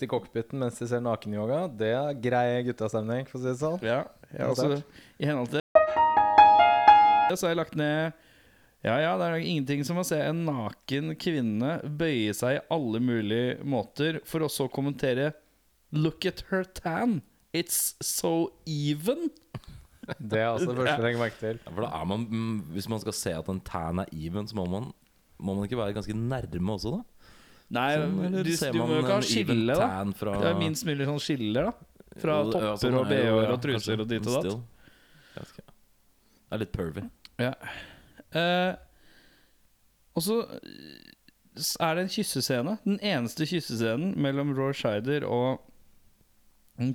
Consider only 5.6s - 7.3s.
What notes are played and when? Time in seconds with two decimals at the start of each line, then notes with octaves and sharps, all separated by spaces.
5.75 D#5
5.96 A#5
6.17 G#5
6.38 G#5
6.59 F5
6.88 G#5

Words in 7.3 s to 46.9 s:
det så har jeg lagt ned Ja, ja, det er nok ingenting som å se en naken kvinne bøye seg i alle mulige måter, for å så kommentere Look at her tan. It's so even. Det er altså det første jeg legger merke til. Ja, for da er man, mm, Hvis man skal se at en tan er even, så må man, må man ikke være ganske nærme også, da? Nei, Sånn, du, du må jo ikke ha even skille, da. fra- Det er minst mulig sånn skiller, da. Fra Jo, ja, topper sånn og er BH-er ja, og truser kanskje, og dit og datt. Det er litt pervy. Ja. Eh, og så er det en kyssescene. Den eneste kyssescenen mellom Roar Scheider og den